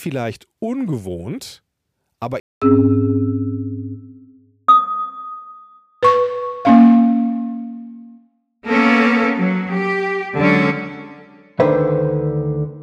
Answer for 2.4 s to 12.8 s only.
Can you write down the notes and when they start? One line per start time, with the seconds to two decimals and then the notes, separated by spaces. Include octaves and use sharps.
2.62 G#2 C4 C#4 G#4 E6
4.68 D#6
6.03 B4 C#6
6.65 A#3 C#4 F5
8.68 A#3 B3 C#4 A4
9.38 F#3
9.70 G4
10.38 D3 F#3 G#3 C#4
11.60 D2 D3 D#3 B4 C5 E5